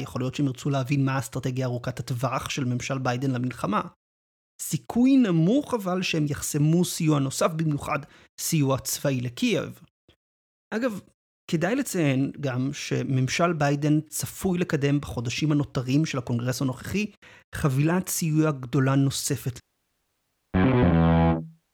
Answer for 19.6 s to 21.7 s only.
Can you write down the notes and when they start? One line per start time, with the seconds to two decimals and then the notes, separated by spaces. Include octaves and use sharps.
20.55 F#2
20.64 C3
20.73 B2
20.83 F2
20.92 E2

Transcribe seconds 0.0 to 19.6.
יכול להיות שהם ירצו להבין מה האסטרטגיה ארוכת הטווח של ממשל ביידן למלחמה. סיכוי נמוך אבל שהם יחסמו סיוע נוסף, במיוחד סיוע צבאי לקייב. אגב, כדאי לציין גם שממשל ביידן צפוי לקדם בחודשים הנותרים של הקונגרס הנוכחי חבילת סיוע גדולה נוספת